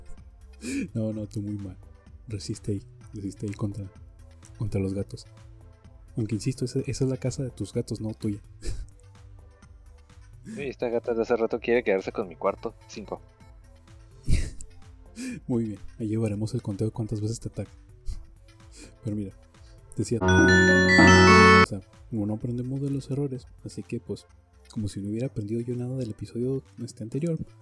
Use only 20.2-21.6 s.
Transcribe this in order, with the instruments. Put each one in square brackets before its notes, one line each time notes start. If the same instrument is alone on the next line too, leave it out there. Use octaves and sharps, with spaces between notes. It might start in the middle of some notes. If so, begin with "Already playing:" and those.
Already playing: [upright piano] F#2
[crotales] F#6
[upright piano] F#2
[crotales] A6
[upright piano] C#4 [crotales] A6
[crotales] B6
[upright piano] F#2
[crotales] E6 E7
[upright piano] A3 [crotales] C#6 C#7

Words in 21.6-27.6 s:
sea, como no aprendemos de los errores, así que pues, como si no hubiera aprendido yo nada del episodio este anterior,